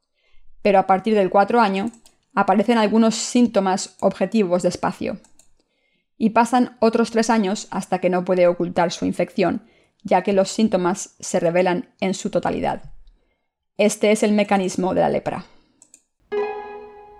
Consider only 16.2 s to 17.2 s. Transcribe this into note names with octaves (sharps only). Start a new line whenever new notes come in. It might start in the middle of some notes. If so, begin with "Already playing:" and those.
G#4
B4
G#5